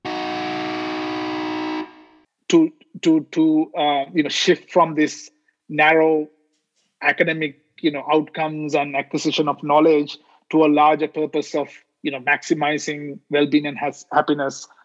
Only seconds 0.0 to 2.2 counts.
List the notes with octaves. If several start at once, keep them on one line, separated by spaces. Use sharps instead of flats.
D#4 F#4